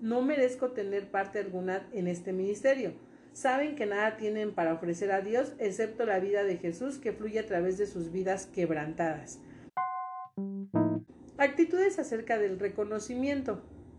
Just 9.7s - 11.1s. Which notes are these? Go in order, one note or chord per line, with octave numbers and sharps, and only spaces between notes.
F#5 C6
G3
A2 F3 A#3 D#4 E4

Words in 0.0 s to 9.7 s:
No merezco tener parte alguna en este ministerio. Saben que nada tienen para ofrecer a Dios excepto la vida de Jesús que fluye a través de sus vidas quebrantadas.